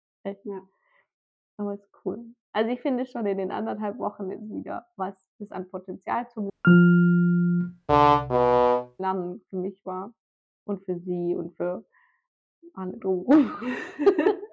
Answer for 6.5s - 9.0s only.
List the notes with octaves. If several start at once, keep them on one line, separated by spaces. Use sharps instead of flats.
F3 F6
C2 D3
B2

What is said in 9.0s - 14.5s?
Lernen für mich war und für sie und für alle drumherum.